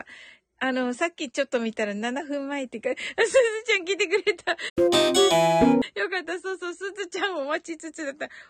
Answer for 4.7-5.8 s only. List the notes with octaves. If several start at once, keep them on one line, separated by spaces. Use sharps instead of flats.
F4 C5
C3 C4 D#4 A5
G4 C#5 F#5
E3 E5 G#5
B3 C#4 A#4